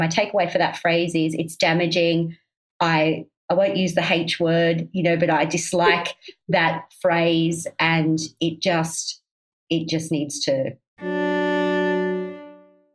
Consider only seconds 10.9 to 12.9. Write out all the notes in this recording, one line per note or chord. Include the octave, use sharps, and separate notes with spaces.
F#3 D4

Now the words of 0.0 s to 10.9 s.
my takeaway for that phrase is it's damaging. I, I won't use the H word, you know, but I dislike that phrase and it just, it just needs to,